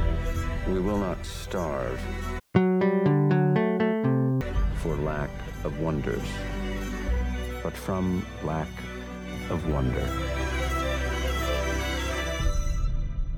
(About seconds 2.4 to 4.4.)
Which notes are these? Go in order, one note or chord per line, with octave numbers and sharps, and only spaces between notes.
F#3
G3
D3
F#3
A3
A3
C3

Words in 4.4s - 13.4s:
for lack of wonders, but from lack of wonder.